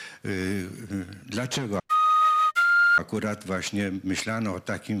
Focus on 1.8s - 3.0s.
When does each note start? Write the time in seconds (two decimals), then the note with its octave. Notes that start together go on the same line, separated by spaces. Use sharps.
1.90 D#6
2.56 F6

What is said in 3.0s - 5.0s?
akurat właśnie myślano o takim